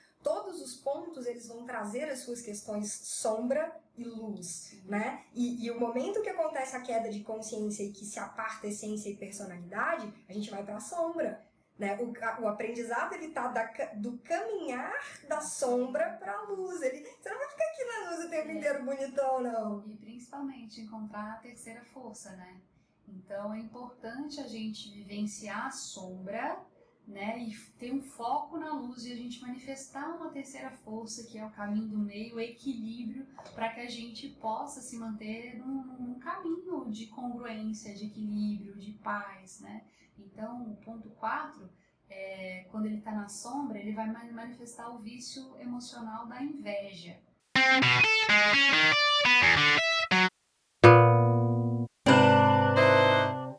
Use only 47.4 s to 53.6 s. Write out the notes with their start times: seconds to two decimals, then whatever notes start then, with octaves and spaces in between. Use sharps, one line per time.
47.56 C4
47.83 B2
48.04 A4
48.29 G#3
48.54 C#4
48.74 D#3
48.92 D5
49.25 B3
49.42 E2
49.57 D3
49.79 E5
50.12 F#3
50.84 A#2 B3
52.06 G#2 C3 C4 D4 B4 F#6
52.76 D#4 E4 C5